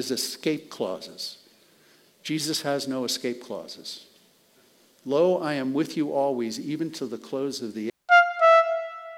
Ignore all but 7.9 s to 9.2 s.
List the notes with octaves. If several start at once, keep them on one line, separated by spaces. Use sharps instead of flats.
F5
E5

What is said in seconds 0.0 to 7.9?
is escape clauses. Jesus has no escape clauses. Lo, I am with you always, even to the close of the